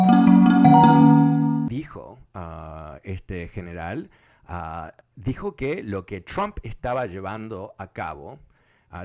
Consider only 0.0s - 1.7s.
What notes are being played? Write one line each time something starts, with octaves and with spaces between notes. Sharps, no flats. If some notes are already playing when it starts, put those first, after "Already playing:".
Already playing: F#3 F#5
A#3 C#4
F#3
A#3 C#4
D#3 F#5
A#5
A#3 C#4